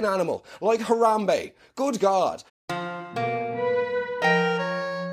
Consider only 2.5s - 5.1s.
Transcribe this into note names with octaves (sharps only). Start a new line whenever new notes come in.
F3
B2 A#3
B4
F3 A#4 D#5 G5
C#5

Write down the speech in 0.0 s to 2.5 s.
animal, like Harambe. Good God,